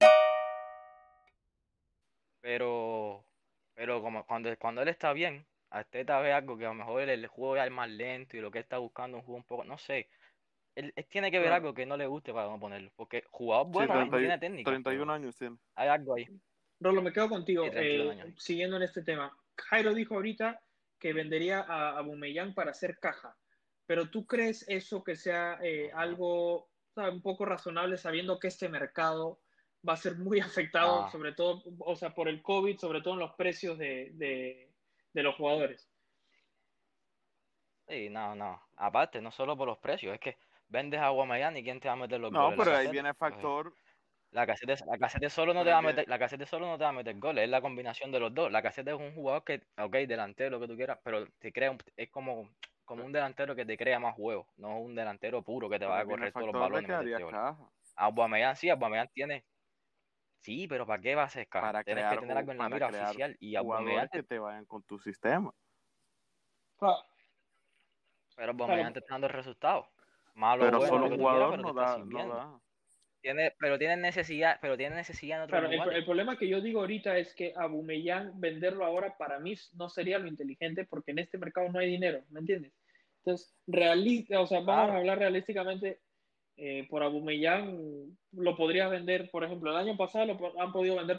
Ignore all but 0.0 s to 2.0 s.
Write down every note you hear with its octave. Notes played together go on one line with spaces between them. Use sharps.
D#5 F#5 A#5 D6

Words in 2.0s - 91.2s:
Pero, pero como cuando, cuando él está bien, Arteta ve algo que a lo mejor el, el juego es más lento y lo que él está buscando es un juego un poco, no sé. Él, él tiene que ver Claro. algo que no le guste para no ponerlo. Porque jugador Sí, bueno hay, 30 y- tiene técnica, 31 pero años tiene. hay algo ahí. Rolo, me quedo contigo, Sí, 31 eh, siguiendo en este tema. Jairo dijo ahorita que vendería a Aubameyang para hacer caja, pero ¿tú crees eso que sea eh, algo un poco razonable sabiendo que este mercado va a ser muy afectado, No. sobre todo, o sea, por el COVID, sobre todo en los precios de, de, de los jugadores? Sí, no, no. Aparte, no solo por los precios, es que vendes a Aubameyang y quién te va a meter los No, goles. Pero ahí viene el Pues, factor. La Casette, la solo no te va a meter, la solo no te va a meter goles, es la combinación de los dos. La Casette es un jugador que, ok, delantero, lo que tú quieras, pero te crea un- es como, como un delantero que te crea más juegos, no un delantero puro que te va a correr todos los balones y meterte goles. Aubameyang sí, Aubameyang tiene, sí, pero ¿para qué va a hacer caja? Para Tienes crear, que tener algo en la para mira crear oficial y Aubameyang, jugadores que te vayan con tu sistema. Claro, pero Aubameyang te está dando resultados. Malo, Pero bueno, solo lo que tú quieras, jugador pero te no está da, no sirviendo. da. Tiene, pero tiene necesidad, pero tiene necesidad en otros Claro, el, lugares. el problema que yo digo ahorita es que a Bumellán venderlo ahora para mí no sería lo inteligente porque en este mercado no hay dinero, ¿me entiendes? Entonces, realista, o sea, vamos a hablar realísticamente, eh, por Abumellán lo podrías vender, por ejemplo, el año pasado lo han podido vender